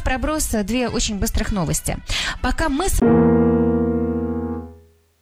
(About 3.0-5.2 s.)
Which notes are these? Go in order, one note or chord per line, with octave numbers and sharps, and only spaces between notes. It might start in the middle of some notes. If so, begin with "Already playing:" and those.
E2 A#3